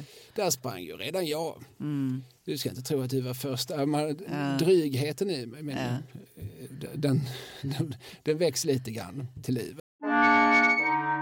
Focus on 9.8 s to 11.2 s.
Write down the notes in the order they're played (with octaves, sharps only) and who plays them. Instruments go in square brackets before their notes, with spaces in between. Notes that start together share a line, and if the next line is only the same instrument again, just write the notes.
[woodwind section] G#3 A#3 D4
[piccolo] C#7
[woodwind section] D3 D#4